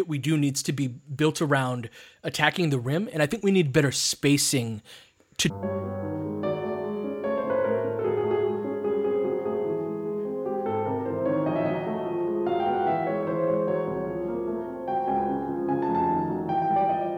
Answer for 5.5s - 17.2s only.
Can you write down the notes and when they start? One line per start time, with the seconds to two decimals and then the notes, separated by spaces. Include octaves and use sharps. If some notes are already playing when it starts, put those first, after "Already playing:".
Already playing: G2
5.63 G3 C#5
5.83 B3
6.03 D#3
6.23 G#3
6.43 F#3 D5
6.63 A3
6.84 G#3
7.04 C#4
7.24 A3 C#5
7.37 C5
7.44 A2
7.50 B4
7.64 A3 A#4
7.84 A2
7.99 A4
8.04 F#3 G#4
8.17 G#4
8.24 A3
8.31 G#4
8.45 G#3
8.64 C#4
8.84 G3 G#4
9.04 C4 G#4
9.24 F#3 G#4
9.45 A3 G#4
9.65 E3
9.85 G#3
10.05 G#3
10.25 C4
10.45 G#3 G4
10.65 G#2 A4
10.86 C3 A#4
11.05 E3 C5
11.26 D#3 C#5
11.46 A#1 D#5
11.56 E5
11.65 F#3 D#5
11.87 A3
12.06 F3
12.27 G#3
12.46 F#3 F5
12.60 G5
12.66 B3
12.73 F#5
12.86 E3 E5
13.07 G#3 C#5
13.23 C#5
13.27 E3 C5
13.47 G#3 C#5
13.67 F#3 C#5
13.88 C2
14.07 F3
14.28 A#3
14.47 A3
14.68 C4
14.88 F#3 G5
15.08 C#2 G#5
15.29 C#3
15.49 F3
15.68 C#3 G#5
15.82 A5
15.88 F1
15.95 A5
16.08 D#3
16.29 F#3
16.48 E3 G5
16.62 G5
16.68 G3
16.76 D5
16.89 F3 D#5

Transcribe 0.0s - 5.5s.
that we do needs to be built around attacking the rim and i think we need better spacing to